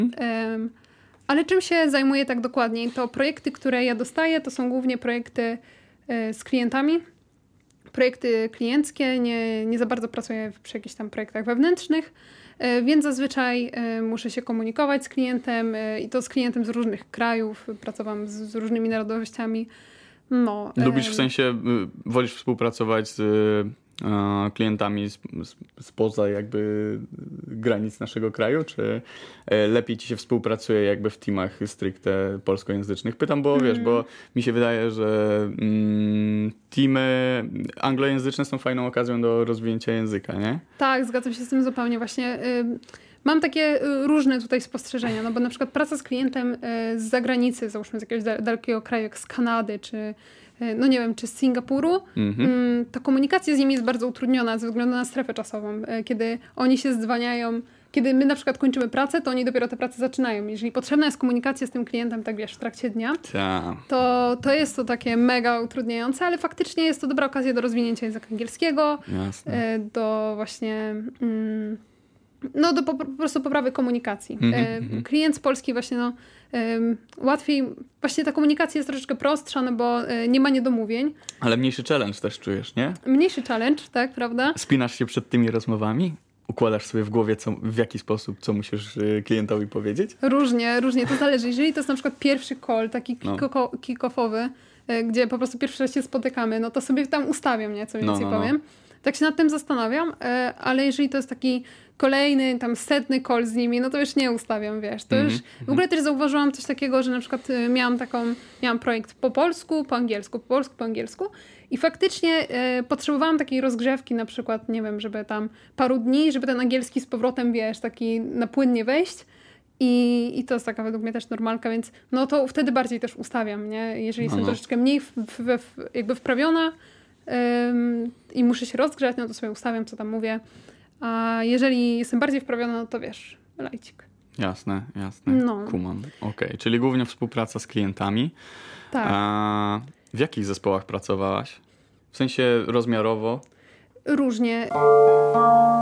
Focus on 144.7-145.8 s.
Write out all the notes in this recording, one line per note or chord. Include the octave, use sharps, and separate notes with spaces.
D3 F5
G#5
A#3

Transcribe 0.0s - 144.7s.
Em, ale czym się zajmuję tak dokładniej? To projekty, które ja dostaję, to są głównie projekty z klientami. Projekty klienckie, nie, nie za bardzo pracuję przy jakichś tam projektach wewnętrznych, e, więc zazwyczaj e, muszę się komunikować z klientem e, i to z klientem z różnych krajów. Pracowałam z, z różnymi narodowościami. No, Lubisz w sensie, y, wolisz współpracować z klientami z, z, spoza jakby granic naszego kraju, czy e, lepiej ci się współpracuje jakby w teamach stricte polskojęzycznych? Pytam, bo wiesz, bo mi się wydaje, że mm, teamy anglojęzyczne są fajną okazją do rozwinięcia języka, nie? Tak, zgadzam się z tym zupełnie. Właśnie mam takie y, różne tutaj spostrzeżenia, no bo na przykład praca z klientem y, z zagranicy, załóżmy z jakiegoś da- dalekiego kraju, jak z Kanady, czy y, no nie wiem, czy z Singapuru, Mhm. mm, to komunikacja z nimi jest bardzo utrudniona ze względu na strefę czasową. Kiedy oni się zdwaniają, kiedy my na przykład kończymy pracę, to oni dopiero tę pracę zaczynają. Jeżeli potrzebna jest komunikacja z tym klientem, tak wiesz, w trakcie dnia, Tak. to, to jest to takie mega utrudniające, ale faktycznie jest to dobra okazja do rozwinięcia języka angielskiego, Jasne. do właśnie mm, no do po, po prostu poprawy komunikacji. Mhm, E, mhm. Klient z Polski właśnie no łatwiej, właśnie ta komunikacja jest troszeczkę prostsza, no bo e, nie ma niedomówień. Ale mniejszy challenge też czujesz, nie? Mniejszy challenge, tak, prawda? Spinasz się przed tymi rozmowami? Układasz sobie w głowie, co, w jaki sposób, co musisz y, klientowi powiedzieć? Różnie, różnie, to zależy. Jeżeli to jest na przykład pierwszy call, taki No. kick-o- kick-offowy, e, gdzie po prostu pierwszy raz się spotykamy, no to sobie tam ustawiam nieco No, więcej no, no. powiem. Tak się nad tym zastanawiam, e, ale jeżeli to jest taki kolejny, tam setny call z nimi, no to już nie ustawiam, wiesz. To Mhm, już w ogóle też zauważyłam coś takiego, że na przykład e, miałam taką, miałam projekt po polsku, po angielsku, po polsku, po angielsku i faktycznie e, potrzebowałam takiej rozgrzewki na przykład, nie wiem, żeby tam paru dni, żeby ten angielski z powrotem, wiesz, taki na płynnie wejść. I, I to jest taka według mnie też normalka, więc no to wtedy bardziej też ustawiam, nie? Jeżeli No, jestem no. troszeczkę mniej w, w, w, jakby wprawiona ym, i muszę się rozgrzać, no to sobie ustawiam, co tam mówię. A jeżeli jestem bardziej wprawiona, no to wiesz, lajcik. Jasne, jasne. No. Kumam. Okej, czyli głównie współpraca z klientami. Tak, A w jakich zespołach pracowałaś? W sensie rozmiarowo? różnie.